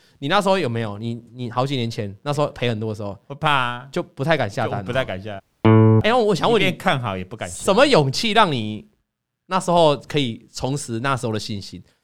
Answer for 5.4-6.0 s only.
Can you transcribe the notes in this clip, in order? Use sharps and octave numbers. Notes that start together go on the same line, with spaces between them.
A2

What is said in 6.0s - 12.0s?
哎，我想问你，看好也不敢，什么勇气让你那时候可以重拾那时候的信心？